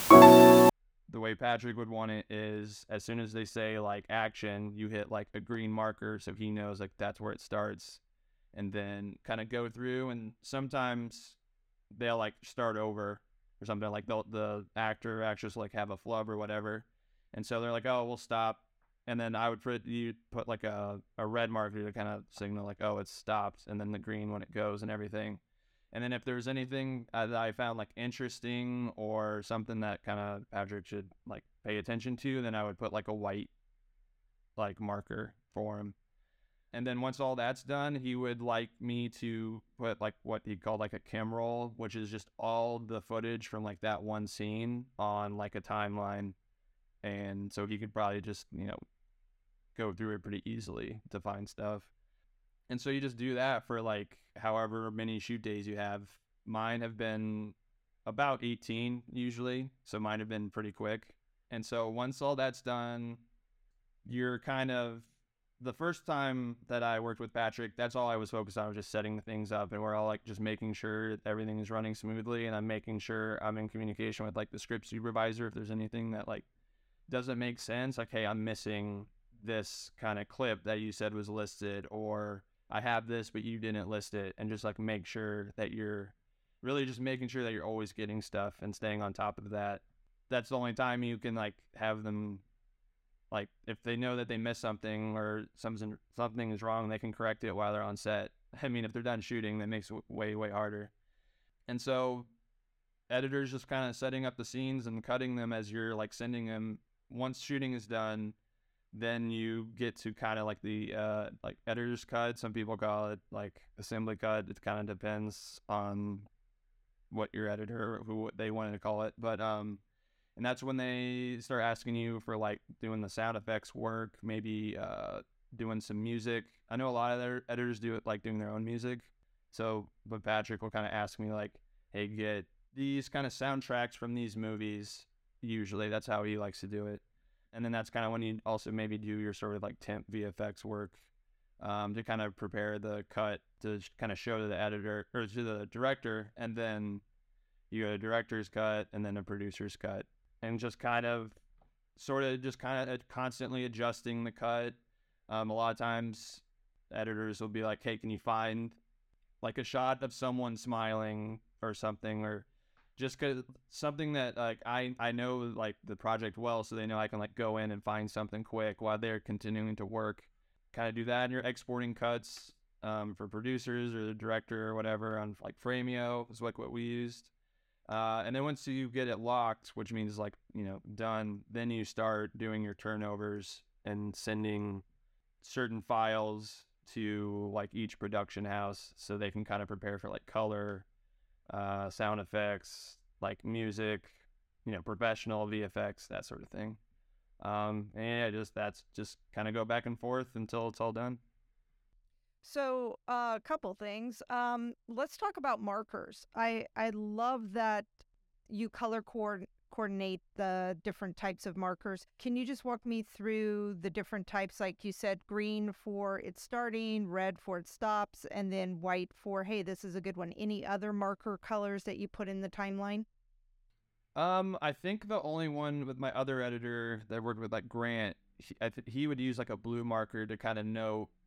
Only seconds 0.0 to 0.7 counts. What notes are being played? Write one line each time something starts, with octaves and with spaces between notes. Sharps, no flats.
B2 F#3 C#4 E4 C#6
A5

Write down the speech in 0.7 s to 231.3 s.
the way Patrick would want it is as soon as they say like action, you hit like a green marker so he knows like that's where it starts. And then kind of go through and sometimes they'll like start over or something like the the actor actress like have a flub or whatever. And so they're like, "Oh, we'll stop and then I would put you put like a, a red marker to kind of signal like oh it's stopped, and then the green when it goes and everything. And then if there's anything uh, that I found like interesting or something that kind of Patrick should like pay attention to, then I would put like a white like marker for him. And then once all that's done, he would like me to put like what he called like a cam roll, which is just all the footage from like that one scene on like a timeline. And so he could probably just, you know, go through it pretty easily to find stuff. And so you just do that for like however many shoot days you have. Mine have been about 18 usually, so mine have been pretty quick. And so once all that's done, you're kind of the first time that I worked with Patrick, that's all I was focused on was just setting things up and we're all like just making sure everything is running smoothly and I'm making sure I'm in communication with like the script supervisor if there's anything that like doesn't make sense, like hey, I'm missing this kind of clip that you said was listed or I have this but you didn't list it and just like make sure that you're really just making sure that you're always getting stuff and staying on top of that. That's the only time you can like have them like if they know that they missed something or something something is wrong, they can correct it while they're on set. I mean, if they're done shooting, that makes it way way harder. And so editors just kind of setting up the scenes and cutting them as you're like sending them once shooting is done then you get to kind of like the uh, like editor's cut. Some people call it like assembly cut. It kind of depends on what your editor who they wanted to call it. But um, and that's when they start asking you for like doing the sound effects work, maybe uh, doing some music. I know a lot of their editors do it like doing their own music. So, but Patrick will kind of ask me like, "Hey, get these kind of soundtracks from these movies." Usually, that's how he likes to do it and then that's kind of when you also maybe do your sort of like temp VFX work um, to kind of prepare the cut to kind of show to the editor or to the director, and then you go to director's cut and then a producer's cut, and just kind of sort of just kind of constantly adjusting the cut. Um, a lot of times, editors will be like, "Hey, can you find like a shot of someone smiling or something or just because something that like I I know like the project well, so they know I can like go in and find something quick while they're continuing to work. Kind of do that, and you're exporting cuts um, for producers or the director or whatever on like Frame.io is like what we used. Uh, and then once you get it locked, which means like you know done, then you start doing your turnovers and sending certain files to like each production house so they can kind of prepare for like color uh, sound effects, like music, you know, professional VFX, that sort of thing. Um, and yeah, just that's just kind of go back and forth until it's all done. So, a uh, couple things. Um, let's talk about markers. I I love that you color coordinate coordinate the different types of markers. Can you just walk me through the different types? Like you said, green for it's starting, red for it stops, and then white for, hey, this is a good one. Any other marker colors that you put in the timeline? Um, I think the only one with my other editor that worked with, like Grant, he, th- he would use like a blue marker to kind of note